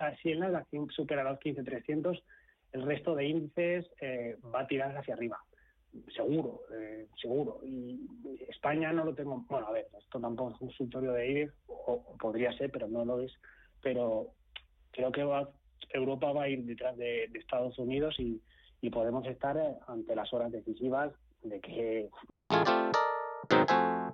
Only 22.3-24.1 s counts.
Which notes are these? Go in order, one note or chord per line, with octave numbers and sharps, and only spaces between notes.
A1 G#3 A3 F4 G#4
A3 C4 F4 G4 D5
A4 A#4 D5 D#5
G#2 B2 D#3 F#3 C4 D#4
F2 A3 F#4 C5 E5 G#5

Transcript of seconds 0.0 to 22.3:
si el Nasdaq supera los 15.300, el resto de índices eh, va a tirar hacia arriba. Seguro, eh, seguro. Y España no lo tengo. Bueno, a ver, esto tampoco es un consultorio de IBEX, o, podría ser, pero no lo es. Pero creo que Europa va a ir detrás de Estados Unidos y, y podemos estar eh, ante las horas decisivas de que